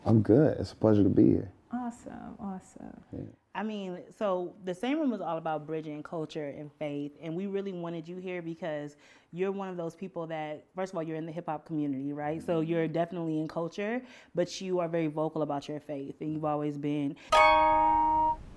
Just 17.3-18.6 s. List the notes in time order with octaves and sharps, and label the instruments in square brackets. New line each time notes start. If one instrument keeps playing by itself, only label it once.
[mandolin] D#4 G#5 C#6 [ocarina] A#5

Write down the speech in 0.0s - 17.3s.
I'm good. It's a pleasure to be here. Awesome, awesome. Yeah. I mean, so the same room was all about bridging culture and faith, and we really wanted you here because you're one of those people that, first of all, you're in the hip hop community, right? So mm-hmm. you're definitely in culture, but you are very vocal about your faith, and you've always been.